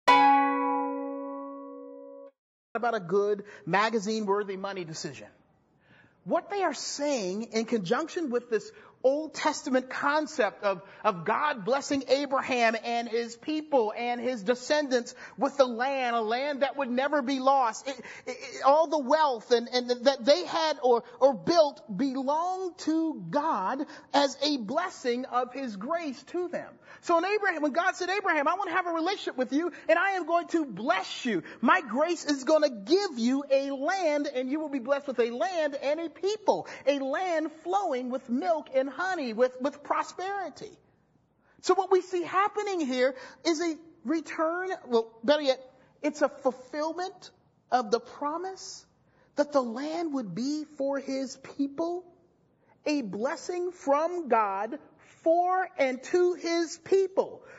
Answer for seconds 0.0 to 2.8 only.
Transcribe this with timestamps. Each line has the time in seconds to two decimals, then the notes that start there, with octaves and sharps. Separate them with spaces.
0.08 C#4 B4 G#5 B5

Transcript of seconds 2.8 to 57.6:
about a good magazine worthy money decision. What they are saying in conjunction with this Old Testament concept of, of God blessing Abraham and his people and his descendants with the land, a land that would never be lost. It, it, all the wealth and, and that they had or, or built belonged to God as a blessing of his grace to them. So in Abraham, when God said, Abraham, I want to have a relationship with you and I am going to bless you. My grace is going to give you a land and you will be blessed with a land and a people. A land flowing with milk and honey, with, with prosperity. So what we see happening here is a return, well, better yet, it's a fulfillment of the promise that the land would be for his people, a blessing from God for and to his people.